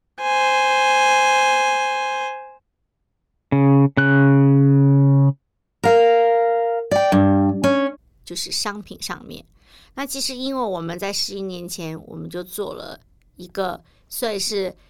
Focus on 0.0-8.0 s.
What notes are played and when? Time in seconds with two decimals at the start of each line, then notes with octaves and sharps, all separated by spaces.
0.21 C5 G#5
3.52 C#3
3.97 C#3 F#6
5.84 A#4 F5
6.91 D5 G5
7.12 G2
7.64 C#4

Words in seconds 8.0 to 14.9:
就是商品上面。那其实因为我们在十一年前，我们就做了一个所以是